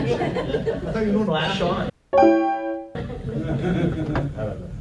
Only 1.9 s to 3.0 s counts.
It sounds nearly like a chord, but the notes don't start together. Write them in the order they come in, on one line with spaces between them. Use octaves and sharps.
C#5 G5 E4